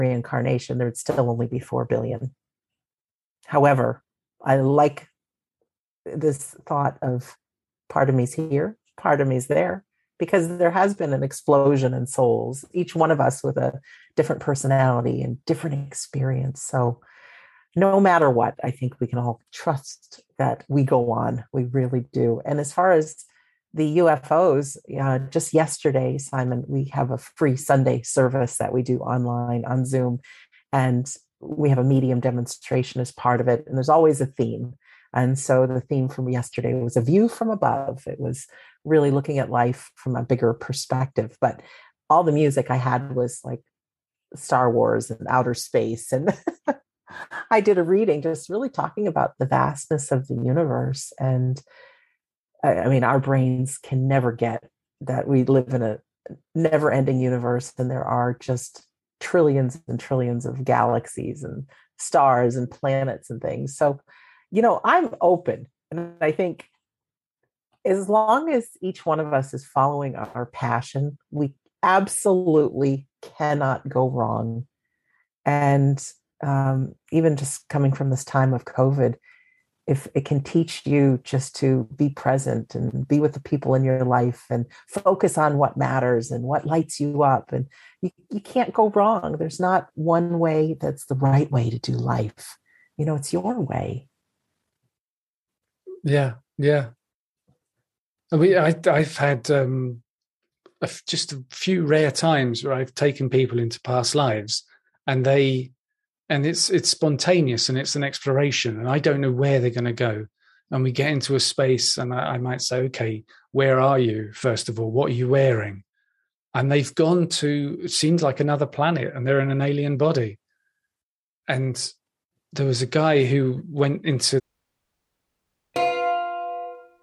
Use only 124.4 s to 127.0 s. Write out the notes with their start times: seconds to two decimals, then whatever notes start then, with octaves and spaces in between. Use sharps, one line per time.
125.76 F4 B4 F5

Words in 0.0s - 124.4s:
reincarnation there would still only be 4 billion. However I like this thought of part of me's here, part of me's there, because there has been an explosion in souls, each one of us with a different personality and different experience. So, no matter what, I think we can all trust that we go on. We really do. And as far as the UFOs, uh, just yesterday, Simon, we have a free Sunday service that we do online on Zoom. And we have a medium demonstration as part of it. And there's always a theme. And so the theme from yesterday was a view from above. It was really looking at life from a bigger perspective. But all the music I had was like Star Wars and outer space. And I did a reading just really talking about the vastness of the universe. And I mean, our brains can never get that we live in a never ending universe and there are just trillions and trillions of galaxies and stars and planets and things. So you know, I'm open. And I think as long as each one of us is following our passion, we absolutely cannot go wrong. And um, even just coming from this time of COVID, if it can teach you just to be present and be with the people in your life and focus on what matters and what lights you up, and you, you can't go wrong. There's not one way that's the right way to do life. You know, it's your way. Yeah, yeah. We, I, I've had um, a, just a few rare times where I've taken people into past lives, and they, and it's it's spontaneous and it's an exploration, and I don't know where they're going to go. And we get into a space, and I, I might say, "Okay, where are you? First of all, what are you wearing?" And they've gone to it seems like another planet, and they're in an alien body, and there was a guy who went into